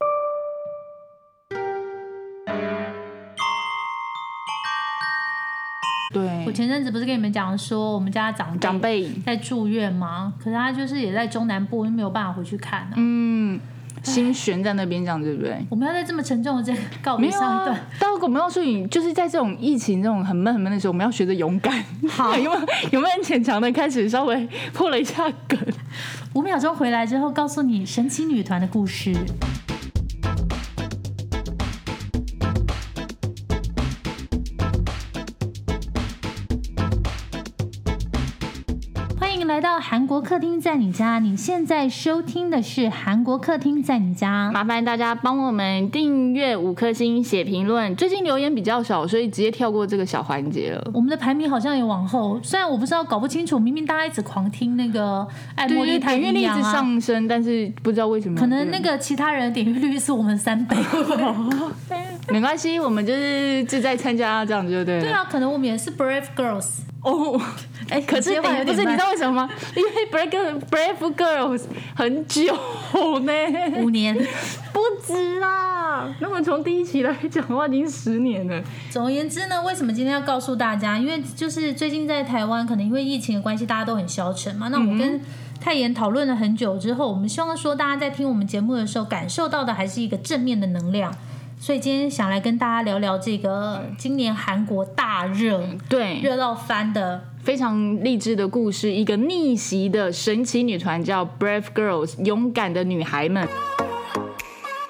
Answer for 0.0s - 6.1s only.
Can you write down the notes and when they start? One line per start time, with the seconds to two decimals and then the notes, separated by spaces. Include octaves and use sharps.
0.01 D5 D6
1.51 G4 A#4
2.47 G2 G3 G#3 G#4 D#5 E5
3.37 A#5 C6 C#6 D#6 C7 G7
4.15 D#6
4.47 A5 C#6 D7 F#7 G7
4.64 C#6 D6 G6 A#6
5.01 G6 A#6
5.83 A#5 C6 D#7 F7 F#7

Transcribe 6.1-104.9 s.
对。我前阵子不是跟你们讲说，我们家长长辈在住院吗？可是他就是也在中南部，就没有办法回去看嗯。心悬在那边，这样对不对？我们要在这么沉重的这告别上一段。但我们要说，你就是在这种疫情、这种很闷很闷的时候，我们要学着勇敢。好， 有没有有没有很浅尝的开始稍微 破了一下梗？五秒钟回来之后，告诉你神奇女团的故事。来到韩国客厅在你家。你现在收听的是韩国客厅在你家。麻烦大家帮我们订阅五颗星，写评论。最近留言比较少，所以直接跳过这个小环节了。我们的排名好像也往后，虽然我不知道搞不清楚，明明大家一直狂听那个爱茉莉太点阅率一直上升，但是不知道为什么。可能那个其他人的点阅率是我们三倍。没关系，我们就是志在参加这样子就对了。对啊，可能我们也是 Brave Girls。哦，哎， 可是不是你知道为什么吗？因为 Brave Brave Girls 很久呢，五年。不止啦。那么从第一期来讲的话，已经十年了。总而言之呢，为什么今天要告诉大家？因为就是最近在台湾，可能因为疫情的关系，大家都很消沉嘛。那我们跟泰妍讨论了很久之后，我们希望说大家在听我们节目的时候，感受到的还是一个正面的能量。所以今天想来跟大家聊聊这个今年韩国大热、对，热到翻的非常励志的故事，一个逆袭的神奇女团叫 Brave Girls，勇敢的女孩们。